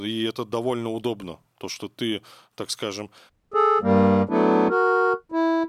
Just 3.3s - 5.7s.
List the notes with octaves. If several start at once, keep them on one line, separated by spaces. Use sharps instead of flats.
G#4 A4
G2 G3 A#3
F#3 A3 B3 D4 E4
F#4 A#4
E4